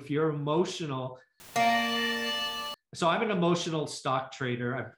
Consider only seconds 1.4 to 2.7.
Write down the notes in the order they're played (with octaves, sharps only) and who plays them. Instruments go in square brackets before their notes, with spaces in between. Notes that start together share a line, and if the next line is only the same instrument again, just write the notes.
[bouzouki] A#3 [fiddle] D5 A5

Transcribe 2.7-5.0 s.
so I'm an emotional stock trader.